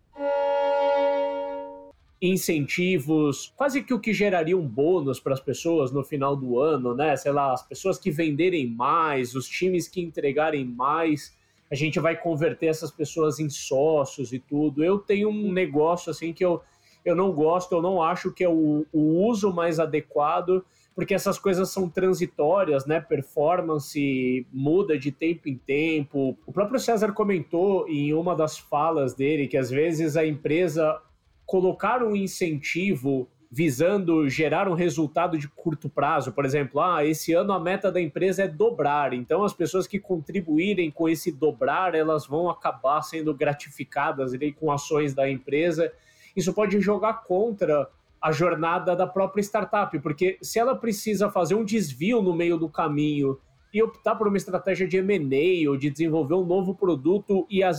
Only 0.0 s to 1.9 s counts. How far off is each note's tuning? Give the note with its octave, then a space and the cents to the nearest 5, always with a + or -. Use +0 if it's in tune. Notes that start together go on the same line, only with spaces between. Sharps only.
C#4 +30 A#4 +0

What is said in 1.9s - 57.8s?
incentivos, quase que o que geraria um bônus para as pessoas no final do ano, né? Sei lá, as pessoas que venderem mais, os times que entregarem mais, a gente vai converter essas pessoas em sócios e tudo. Eu tenho um negócio assim que eu eu não gosto, eu não acho que é o, o uso mais adequado, porque essas coisas são transitórias, né? Performance muda de tempo em tempo. O próprio César comentou em uma das falas dele que às vezes a empresa colocar um incentivo visando gerar um resultado de curto prazo. Por exemplo, ah, esse ano a meta da empresa é dobrar, então as pessoas que contribuírem com esse dobrar, elas vão acabar sendo gratificadas ali, com ações da empresa isso pode jogar contra a jornada da própria startup, porque se ela precisa fazer um desvio no meio do caminho e optar por uma estratégia de M&A ou de desenvolver um novo produto e às